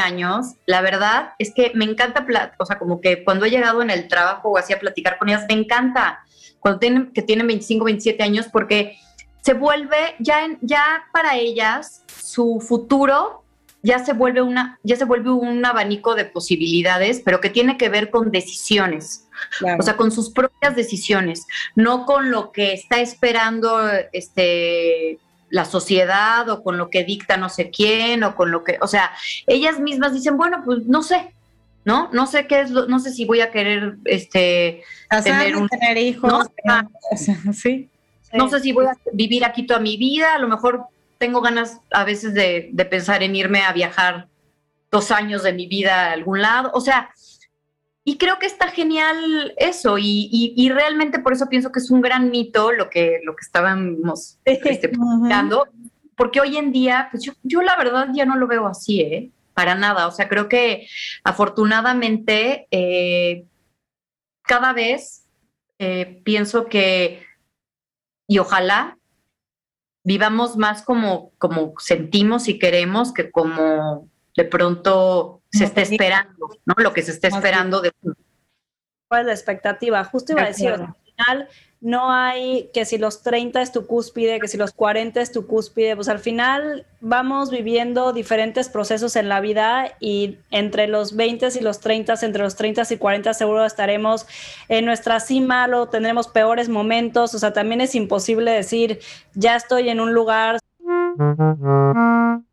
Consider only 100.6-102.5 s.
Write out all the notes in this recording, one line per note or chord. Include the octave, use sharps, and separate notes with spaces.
F4
D3
D#3
C#3
A#3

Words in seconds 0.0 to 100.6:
años, la verdad es que me encanta, o sea, como que cuando he llegado en el trabajo o así a platicar con ellas, me encanta cuando tienen, que tienen 25, 27 años porque se vuelve ya, en, ya para ellas su futuro ya se vuelve una ya se vuelve un abanico de posibilidades, pero que tiene que ver con decisiones. O sea, con sus propias decisiones, no con lo que está esperando este la sociedad o con lo que dicta no sé quién o con lo que, o sea, ellas mismas dicen, bueno, pues no sé, ¿no? No sé qué es, lo, no sé si voy a querer este tener un tener hijos, ¿no? sí. No sé si voy a vivir aquí toda mi vida, a lo mejor tengo ganas a veces de, de pensar en irme a viajar dos años de mi vida a algún lado, o sea, y creo que está genial eso, y, realmente por eso pienso que es un gran mito lo que, lo que estábamos este, porque hoy en día, pues yo, yo, la verdad ya no lo veo así, ¿eh? Para nada. O sea, creo que afortunadamente eh, cada vez eh, pienso que, y ojalá vivamos más como, como sentimos y queremos que como de pronto se está esperando, ¿no? Lo que se está esperando de... ¿Cuál es la expectativa? Justo iba a decir, al final no hay que si los 30 es tu cúspide, que si los 40 es tu cúspide, pues al final vamos viviendo diferentes procesos en la vida y entre los 20 y los 30, entre los 30 y 40 seguro estaremos en nuestra cima, lo tendremos peores momentos, o sea, también es imposible decir, ya estoy en un lugar